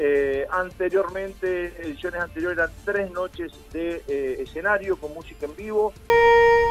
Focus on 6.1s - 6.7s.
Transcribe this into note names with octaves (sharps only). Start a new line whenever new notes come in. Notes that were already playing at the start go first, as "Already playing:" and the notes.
Already playing: A#4